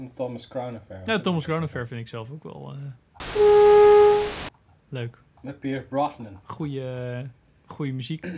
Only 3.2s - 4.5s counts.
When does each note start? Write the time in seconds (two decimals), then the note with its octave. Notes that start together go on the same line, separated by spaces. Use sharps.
3.37 G#4